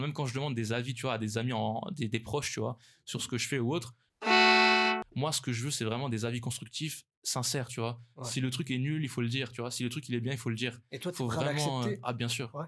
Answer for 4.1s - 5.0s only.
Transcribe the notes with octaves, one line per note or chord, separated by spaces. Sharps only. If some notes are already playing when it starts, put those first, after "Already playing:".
A3 F#4